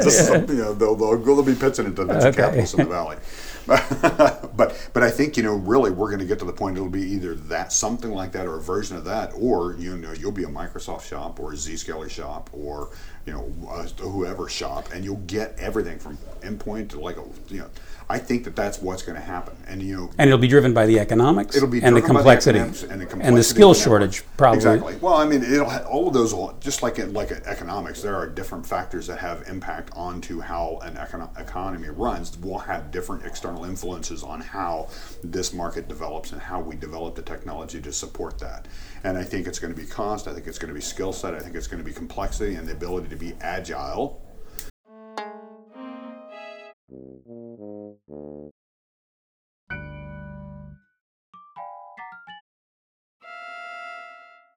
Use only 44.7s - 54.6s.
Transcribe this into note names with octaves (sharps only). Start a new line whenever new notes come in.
A3
G#3
A#3 C4 D#5
G#4 E5
C2
A#2
G#2
D2
G1 D2 G2 G3 F#6 C#7 D7
D6
D5 F5 G5 G#5 B5
F#5 A#5 D6 A6 B6 C7
F6
G#5 A6 F#7
E5 F5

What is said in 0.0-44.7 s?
This is a, you know they'll, they'll, they'll be pitching it to the okay. capitals in the valley. but but I think you know really we're going to get to the point it'll be either that something like that or a version of that, or you know you'll be a Microsoft shop or a Zscaler shop or you know whoever shop, and you'll get everything from endpoint to like a you know I think that that's what's going to happen, and you know, and it'll be driven by the economics, it'll be and the complexity, the and, the complexity and the skill shortage, probably. Exactly. Well, I mean, it'll all of those, just like in, like economics, there are different factors that have impact onto how an econo- economy runs. We'll have different external influences on how this market develops and how we develop the technology to support that. And I think it's going to be cost. I think it's going to be skill set. I think it's going to be complexity and the ability to be agile